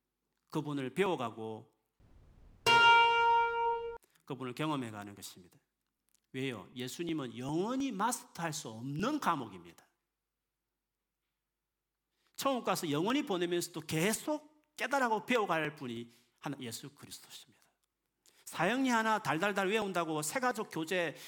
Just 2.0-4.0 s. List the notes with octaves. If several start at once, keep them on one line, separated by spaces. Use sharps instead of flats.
A#4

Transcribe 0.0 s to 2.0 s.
그분을 배워가고